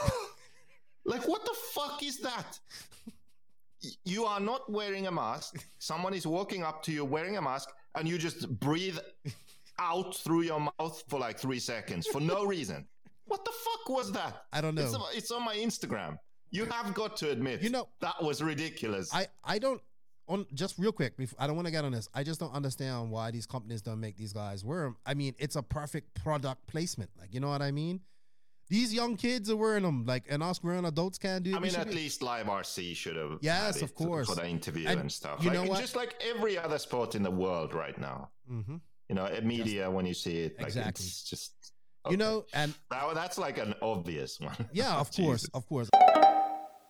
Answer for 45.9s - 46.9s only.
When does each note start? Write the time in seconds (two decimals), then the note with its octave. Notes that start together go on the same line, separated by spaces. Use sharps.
45.93 G5
46.01 F#5
46.08 E5
46.15 D#4
46.22 G5